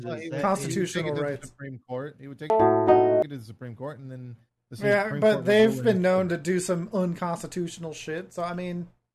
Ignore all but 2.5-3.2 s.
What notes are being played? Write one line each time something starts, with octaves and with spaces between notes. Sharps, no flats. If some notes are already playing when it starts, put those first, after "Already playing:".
Already playing: A3 A4
A2 F#4
D#4 F#4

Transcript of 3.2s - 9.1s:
it to the Supreme Court, and then the yeah, Supreme but would they've been known favor. to do some unconstitutional shit. So I mean,